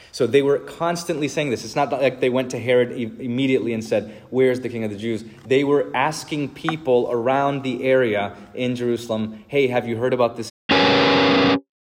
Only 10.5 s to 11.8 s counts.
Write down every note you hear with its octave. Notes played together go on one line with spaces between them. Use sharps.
C#4 G4 A#4 B4 C#5 G#5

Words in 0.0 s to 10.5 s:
So they were constantly saying this. It's not like they went to Herod immediately and said, Where's the king of the Jews? They were asking people around the area in Jerusalem, Hey, have you heard about this